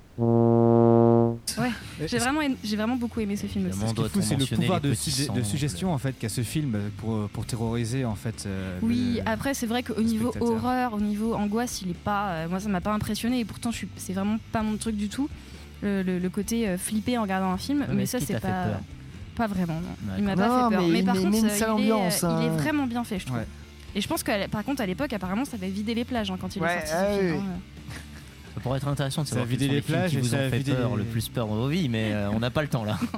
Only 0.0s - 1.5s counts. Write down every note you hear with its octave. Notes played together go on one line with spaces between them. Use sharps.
A#2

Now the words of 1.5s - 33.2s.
Ouais. J'ai vraiment, j'ai vraiment beaucoup aimé ce film aussi. Ce qui est fou, c'est le pouvoir de, suggestion en fait qu'a ce film pour, pour terroriser en fait. euh, Oui, le- après c'est vrai qu'au niveau horreur, au niveau angoisse, il est pas. euh, moi, ça m'a pas impressionné et pourtant, je suis, c'est vraiment pas mon truc du tout. Le, le- le côté euh, flipper en regardant un film, mais ça c'est pas. Pas vraiment, non. Il m'a pas fait peur. mais par contre, euh, il, est, ambiance, il est hein. vraiment bien fait, je trouve. Ouais. Et je pense que par contre, à l'époque, apparemment, ça avait vidé les plages hein, quand il Ouais, est sorti. ah ce film, oui. hein. Ça pourrait être intéressant de Ça a savoir les plages qui vous ont fait peur les- le plus peur dans vos vies, mais euh, on n'a pas le temps là.